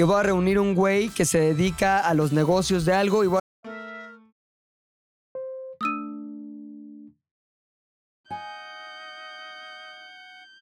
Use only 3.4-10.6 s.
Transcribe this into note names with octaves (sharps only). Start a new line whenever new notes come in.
A3 A#4 E5
C5
A3 D4 D#6 E6 D#7
D#5 F#5 G#5 G6